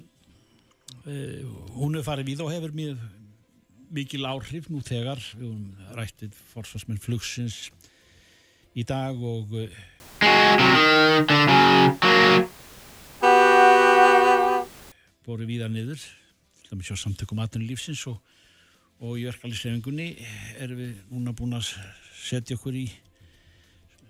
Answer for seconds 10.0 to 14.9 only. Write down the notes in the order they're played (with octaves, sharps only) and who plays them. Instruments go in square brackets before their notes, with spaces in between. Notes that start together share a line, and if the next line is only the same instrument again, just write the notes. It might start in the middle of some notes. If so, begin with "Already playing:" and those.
[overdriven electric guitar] G#3 F#4
C3 F#3
D#3
D3
C#3 F#3
F#3 A#3
[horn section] B3 F#4 G4